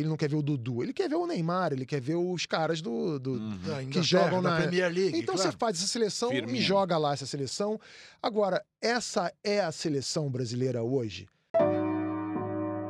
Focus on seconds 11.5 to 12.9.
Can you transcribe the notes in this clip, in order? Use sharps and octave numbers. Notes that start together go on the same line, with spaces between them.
E5
G#2 F#3 D5
G#2 F#3